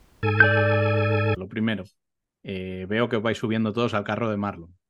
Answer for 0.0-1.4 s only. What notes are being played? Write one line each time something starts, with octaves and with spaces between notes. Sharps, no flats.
G#2 A4 G#5
D5 G6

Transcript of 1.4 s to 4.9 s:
Lo primero, eh, veo que os vais subiendo todos al carro de Marlon.